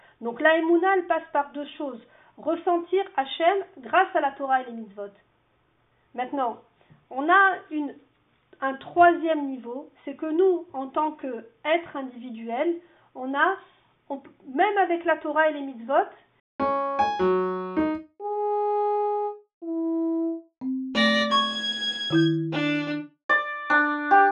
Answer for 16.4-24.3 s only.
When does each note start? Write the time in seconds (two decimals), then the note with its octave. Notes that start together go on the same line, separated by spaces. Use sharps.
16.60 C#4
16.99 G#5
17.19 F#3
17.77 D#4
18.22 G#4
19.63 E4
20.61 C4
20.95 A3 D5 A#6
21.31 C#6 G#6
22.10 D#3 E4 G6
22.53 D4
23.29 D5
23.70 D4
24.11 G4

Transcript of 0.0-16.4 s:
Donc la Emouna, passe par deux choses. Ressentir Hachem grâce à la Torah et les mitzvot. Maintenant, on a un troisième niveau, c'est que nous, en tant qu'être individuel, on a, même avec la Torah et les mitzvot,